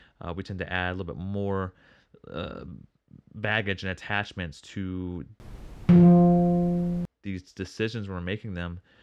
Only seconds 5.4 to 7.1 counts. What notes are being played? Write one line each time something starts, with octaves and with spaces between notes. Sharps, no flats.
F3